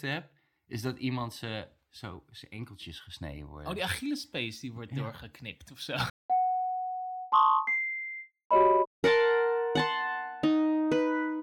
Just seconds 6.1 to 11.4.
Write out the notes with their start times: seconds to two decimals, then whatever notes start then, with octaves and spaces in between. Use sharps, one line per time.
6.30 F#5
7.32 A5 C6 C#6 D#6
7.67 C7
8.51 F#4 G4 C#5 D#5 B5
9.04 A#4 F#5 A5 C6
9.75 F#5 A5 C6
10.43 D#4
10.92 B4